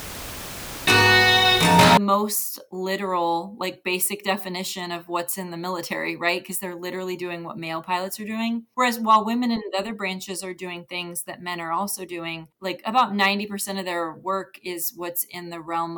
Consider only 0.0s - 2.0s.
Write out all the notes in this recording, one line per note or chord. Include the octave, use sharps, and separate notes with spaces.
G#2 B3 F#4
F2 D#4 A5
B1 G#3 D#4 F4